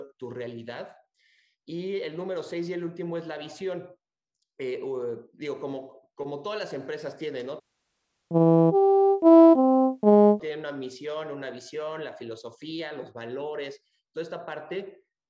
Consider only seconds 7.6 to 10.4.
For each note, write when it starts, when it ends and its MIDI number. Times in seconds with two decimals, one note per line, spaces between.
8.32 8.71 52
8.72 9.13 67
9.23 9.55 64
9.55 9.89 60
10.03 10.31 56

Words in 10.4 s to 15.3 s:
Tienen una misión, una visión, la filosofía, los valores, toda esta parte